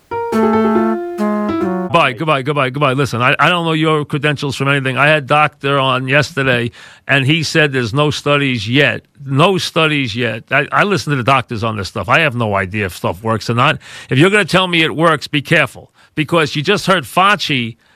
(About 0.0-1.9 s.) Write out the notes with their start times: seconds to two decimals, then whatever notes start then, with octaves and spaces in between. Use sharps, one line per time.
0.11 A#4
0.32 A3 A4
0.43 G#4
0.53 A4
0.64 G#4
0.75 F4
1.18 G#3
1.49 E4
1.60 G3 F4
1.66 F#3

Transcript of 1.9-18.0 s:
Bye, goodbye, goodbye, goodbye. Listen, I, I don't know your credentials from anything. I had Doctor on yesterday, and he said there's no studies yet. No studies yet. I, I listen to the doctors on this stuff. I have no idea if stuff works or not. If you're going to tell me it works, be careful because you just heard Fauci,